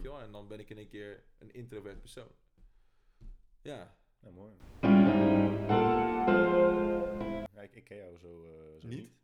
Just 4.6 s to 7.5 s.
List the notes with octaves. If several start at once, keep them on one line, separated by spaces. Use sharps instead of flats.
G3 G#3 C#4 D4 E4 F4
G#2 G3 D#4 E4
A#3 F4 A4 F#5
F3 G#3 F4 C5
E4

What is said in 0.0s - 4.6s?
je wel. En dan ben ik in één keer een introvert persoon. Ja, Ja, mooi.